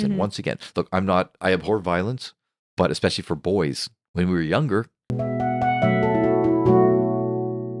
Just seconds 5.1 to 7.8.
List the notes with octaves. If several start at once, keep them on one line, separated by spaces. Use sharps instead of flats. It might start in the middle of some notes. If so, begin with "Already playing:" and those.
Already playing: B2 G#3 B3
E5
F#5
F#5
B2 F#3 A3 E5
A4
E4
F#4
E4
B2 F#3 A3 F#4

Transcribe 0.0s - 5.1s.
Mhm. And once again, look, I'm not I abhor violence, but especially for boys, when we were younger,